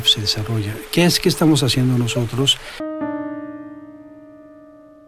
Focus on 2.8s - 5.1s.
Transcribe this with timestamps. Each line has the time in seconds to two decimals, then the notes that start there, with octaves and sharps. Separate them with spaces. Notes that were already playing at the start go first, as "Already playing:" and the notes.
Already playing: D#4
3.01 D4